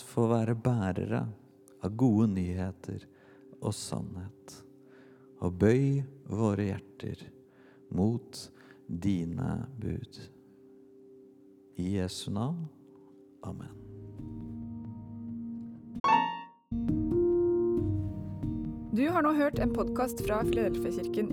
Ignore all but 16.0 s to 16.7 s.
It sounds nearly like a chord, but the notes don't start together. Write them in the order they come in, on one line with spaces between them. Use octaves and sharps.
C#6 A5 A#5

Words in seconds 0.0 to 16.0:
få være bærere av gode nyheter og sannhet. Og bøy våre hjerter mot dine bud. I Jesu navn. Amen.